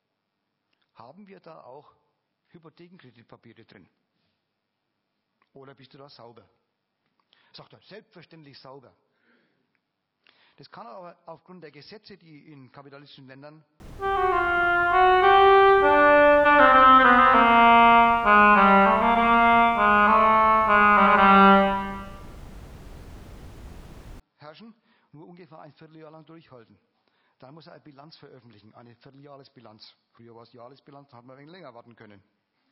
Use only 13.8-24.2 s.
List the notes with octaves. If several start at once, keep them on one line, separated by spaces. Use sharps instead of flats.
G4
F#4
F4
F#4
G4
D4
D4
C4
C4
C4
B3
C4
A#3
G#3
G3
A3
A#3
A#3
G#3
A3
G#3
G3
G#3
G3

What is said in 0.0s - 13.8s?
Haben wir da auch Hypothekenkreditpapiere drin? Oder bist du da sauber? Sagt er, selbstverständlich sauber. Das kann aber aufgrund der Gesetze, die in kapitalistischen Ländern